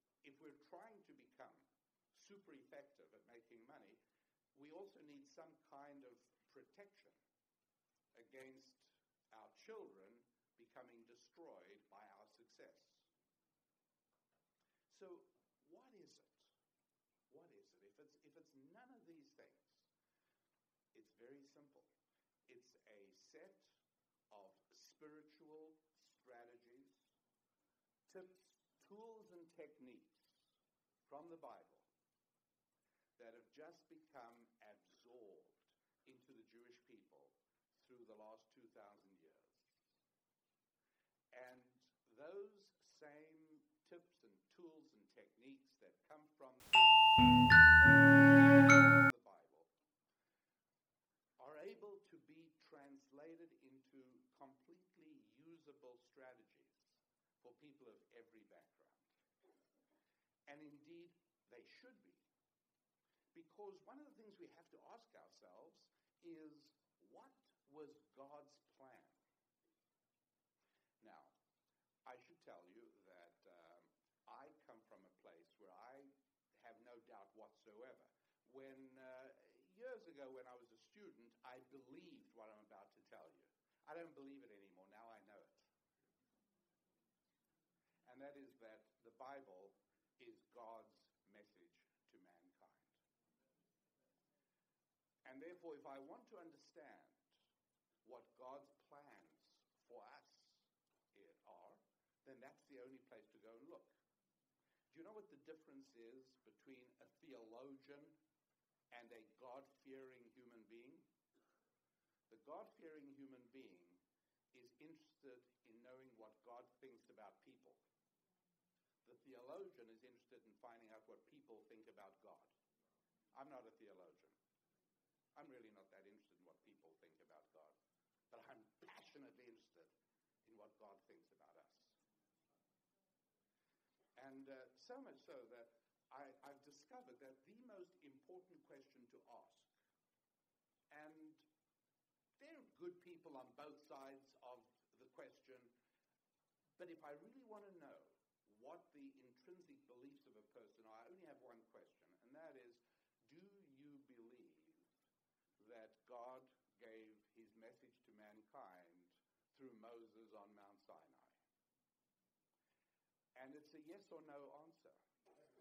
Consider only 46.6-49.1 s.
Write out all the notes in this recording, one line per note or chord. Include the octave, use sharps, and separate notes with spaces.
A5 E7 F7
D1 D#2 B3
D#2 F#6 A6
A#2 D#3 C#4
E6 F6 C#7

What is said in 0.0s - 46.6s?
if we're trying to become super effective at making money, we also need some kind of protection against our children becoming destroyed by our success. So, what is it? What is it? If it's, if it's none of these things, it's very simple. It's a set of spiritual strategies, tips, tools, and techniques from the Bible that have just become absorbed into the Jewish people through the last 2,000 years. And those same tips and tools and techniques that come from